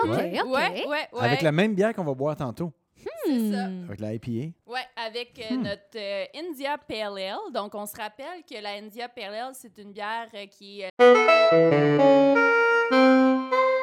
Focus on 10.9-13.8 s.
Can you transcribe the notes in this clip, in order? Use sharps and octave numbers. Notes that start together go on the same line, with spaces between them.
B3
A4
E5
E3
D3
C#4
A#4
C4
C5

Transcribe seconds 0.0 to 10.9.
OK, Ouais. OK. Ouais, ouais, ouais. Avec la même bière qu'on va boire tantôt. c'est ça. Hmm. Avec la IPA. Ouais, avec euh, Hmm. notre euh, India Pale Ale. Donc, on se rappelle que la India Pale Ale, c'est une bière euh, qui est